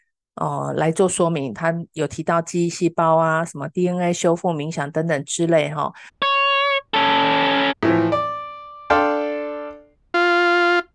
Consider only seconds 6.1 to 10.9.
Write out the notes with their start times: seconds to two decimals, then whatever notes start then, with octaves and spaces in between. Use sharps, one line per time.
6.22 C#5
6.94 C#4 A4
7.83 A2 E3 F3
8.12 D5
8.90 D4 A4 D5 F5 G5 C6
10.14 F4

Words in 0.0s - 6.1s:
哦，来做说明，他有提到记忆细胞啊，什么 DNA 修复、冥想等等之类哈。